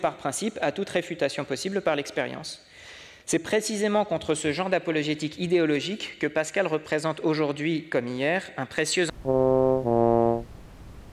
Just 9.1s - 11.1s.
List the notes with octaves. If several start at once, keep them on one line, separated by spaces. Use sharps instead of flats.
C3
A#2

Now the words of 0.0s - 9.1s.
par principe à toute réfutation possible par l'expérience. C'est précisément contre ce genre d'apologétique idéologique que Pascal représente aujourd'hui, comme hier, un précieux